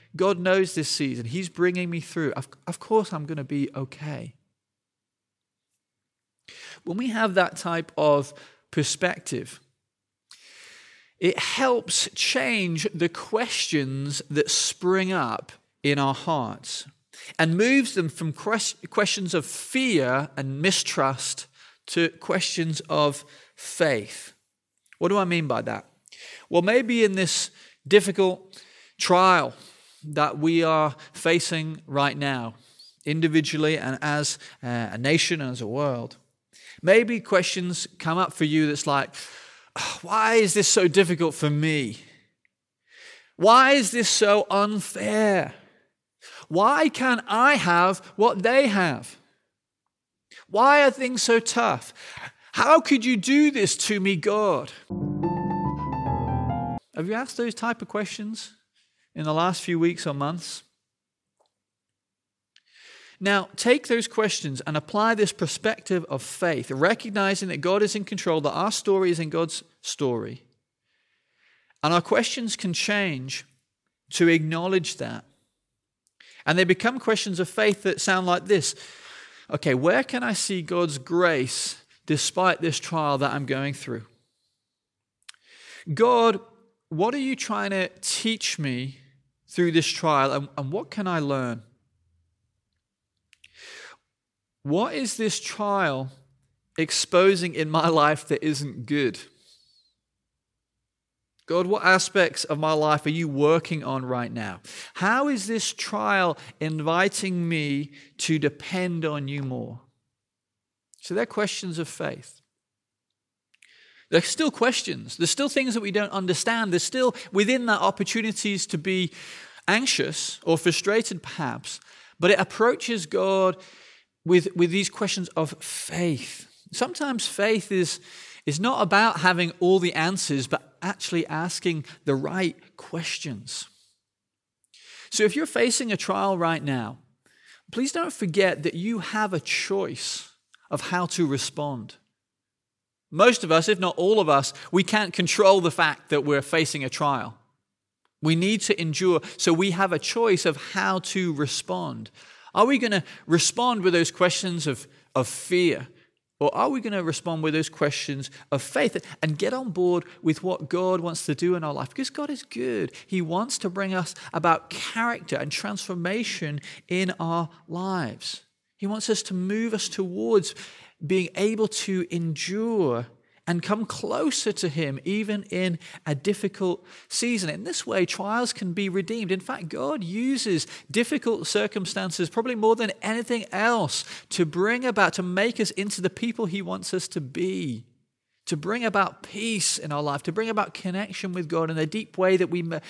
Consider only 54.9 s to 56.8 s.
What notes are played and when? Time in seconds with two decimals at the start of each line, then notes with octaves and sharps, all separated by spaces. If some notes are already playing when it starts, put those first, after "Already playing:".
Already playing: A1 G2 F3
55.01 D3
55.23 F3 A5
55.37 A5
55.44 G2
55.50 A5
55.64 D2 B5
55.79 B5
55.86 C3
55.92 A5
56.06 E1 G#5
56.28 E1 G5
56.49 E1 F5